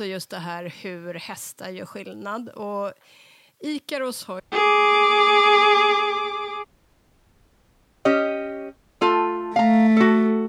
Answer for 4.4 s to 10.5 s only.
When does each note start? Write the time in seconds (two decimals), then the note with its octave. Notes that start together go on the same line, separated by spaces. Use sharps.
4.52 G#4 D6
8.05 C#4 G4 D#5
9.01 A3 F4 A4
9.56 A3 F5 A#5
9.97 F#4 A4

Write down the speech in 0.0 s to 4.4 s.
just det här hur hästar gör skillnad. Och Ikaros har